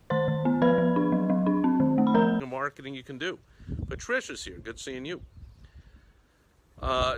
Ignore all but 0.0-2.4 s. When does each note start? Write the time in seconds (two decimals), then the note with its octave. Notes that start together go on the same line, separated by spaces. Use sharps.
0.10 D#3 C5 C6
0.28 D#3
0.45 B3
0.62 F3 B4 B5
0.78 F3
0.96 D4
1.12 F#3
1.30 F#3
1.46 D4
1.64 C4
1.80 D#3
1.98 A3
2.07 B5
2.14 F3 A#4 A#5